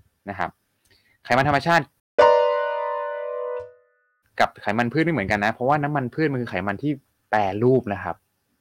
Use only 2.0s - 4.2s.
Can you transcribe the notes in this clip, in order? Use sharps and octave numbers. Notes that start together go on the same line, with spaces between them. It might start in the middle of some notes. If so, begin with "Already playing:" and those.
B4 D5 D#5 A#5 C6